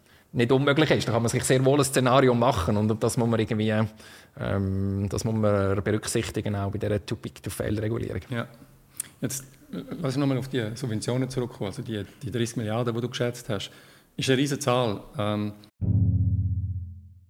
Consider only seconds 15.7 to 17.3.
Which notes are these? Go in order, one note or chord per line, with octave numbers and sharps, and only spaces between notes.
F2 G#2 C3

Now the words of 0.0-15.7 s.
nicht unmöglich ist. Da kann man sich sehr wohl ein Szenario machen und das muss man irgendwie, ähm, das muss man berücksichtigen auch bei dieser Too-Big-to-Fail-Regulierung. Ja. Jetzt lass ich nochmal auf die Subventionen zurückkommen, also die, die 30 Milliarden, die du geschätzt hast, ist eine riesige Zahl. Ähm,